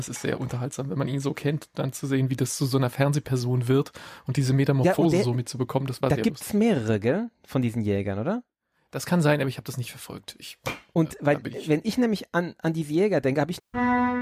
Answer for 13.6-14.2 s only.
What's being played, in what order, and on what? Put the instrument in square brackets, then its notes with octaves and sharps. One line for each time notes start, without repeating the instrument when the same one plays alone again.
[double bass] B3